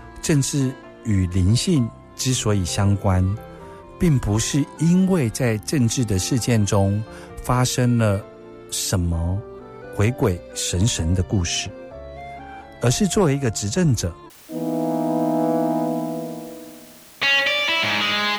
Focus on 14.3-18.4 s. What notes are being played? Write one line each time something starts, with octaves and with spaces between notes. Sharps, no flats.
E3 A#3 B3 D#4
C#4
D5
E4
G#2
G#3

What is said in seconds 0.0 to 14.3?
政治与灵性之所以相关，并不是因为在政治的事件中发生了什么鬼鬼神神的故事，而是作为一个执政者，